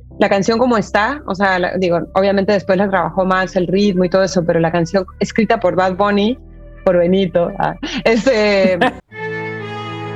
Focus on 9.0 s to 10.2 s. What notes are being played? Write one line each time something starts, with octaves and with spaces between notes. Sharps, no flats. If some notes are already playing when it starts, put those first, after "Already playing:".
A2 E3 A4
G#4